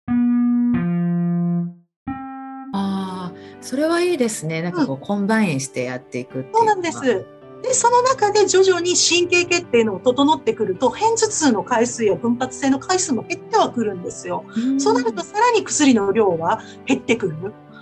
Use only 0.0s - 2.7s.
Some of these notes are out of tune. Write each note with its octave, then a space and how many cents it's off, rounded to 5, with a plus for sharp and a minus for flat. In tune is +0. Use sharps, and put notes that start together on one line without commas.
B3 -40
F3 -15
C4 +30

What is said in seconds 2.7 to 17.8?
ああ、それはいいですね。なんかこう、うん、 combine してやっていくそうなんです。で、その中で徐々に神経系っていうのを整ってくると、片頭痛の回数や群発性の回数も減ってはくるんですよ。うそうなるとさらに薬の量は減ってくる。